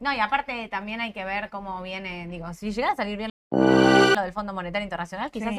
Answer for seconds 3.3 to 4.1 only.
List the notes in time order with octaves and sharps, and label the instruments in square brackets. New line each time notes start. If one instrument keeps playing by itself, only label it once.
[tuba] C2 [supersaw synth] G4 F#6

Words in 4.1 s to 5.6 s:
lo del Fondo Monetario Internacional, quizás Sí.